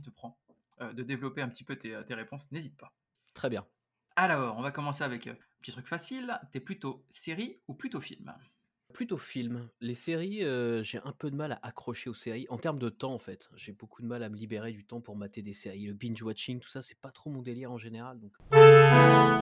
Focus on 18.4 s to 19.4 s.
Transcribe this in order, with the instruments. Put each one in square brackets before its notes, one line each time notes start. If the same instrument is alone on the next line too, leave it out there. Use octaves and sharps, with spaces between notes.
[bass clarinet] C#3 [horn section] A4
[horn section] E3 A3 B3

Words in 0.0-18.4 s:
te prend de développer un petit peu tes, réponses, n'hésite pas. Très bien. Alors, on va commencer avec un petit truc facile. T'es plutôt série ou plutôt film? Plutôt film. Les séries, j'ai un peu de mal à accrocher aux séries. En termes de temps, en fait, j'ai beaucoup de mal à me libérer du temps pour mater des séries. Le binge-watching, tout ça, c'est pas trop mon délire en général, donc